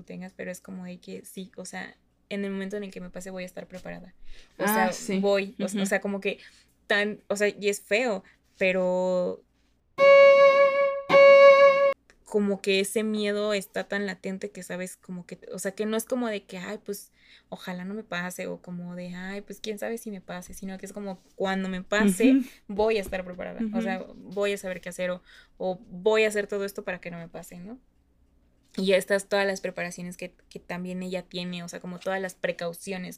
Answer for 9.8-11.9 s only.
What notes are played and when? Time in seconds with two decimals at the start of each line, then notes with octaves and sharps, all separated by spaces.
9.99 C#5
11.09 C#5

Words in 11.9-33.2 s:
como que ese miedo está tan latente que sabes como que, o sea, que no es como de que, ay, pues ojalá no me pase o como de, ay, pues quién sabe si me pase, sino que es como cuando me pase voy a estar preparada, o sea, voy a saber qué hacer o, voy a hacer todo esto para que no me pase, ¿no? Y estas todas las preparaciones que, que, también ella tiene, o sea, como todas las precauciones